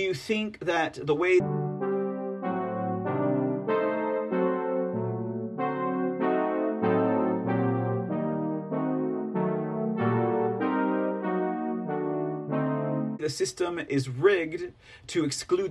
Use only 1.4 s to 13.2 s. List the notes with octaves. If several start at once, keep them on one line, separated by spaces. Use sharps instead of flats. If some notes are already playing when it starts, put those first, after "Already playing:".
Already playing: D3 G3 D4 F#4
G3 C4 G4
A2 F#3 C4 F#4
C3 D#3 G3 D4
A3 D#4 A4 C5
F#3 C4 F#4 A4 C5
A#2 F#3 A3
D3 F#3 C4 F#4 C5
A3 C4 D#4 F#4
A2 F#3 C4 D#4 A4
A#2 F#3 C4 G4
D#3 G3 A#3 D#4
D#3 A3 C4 D#4 F#4
D#3 F#3 A3
A#2 G3 A#3 F#4 A4
G3 C4 D#4 G4 A#4
F#3 A#3 D#4 F#4
D#3 A3 D4 F#4
D3 A3 C4 D#4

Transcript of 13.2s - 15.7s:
the system is rigged to exclude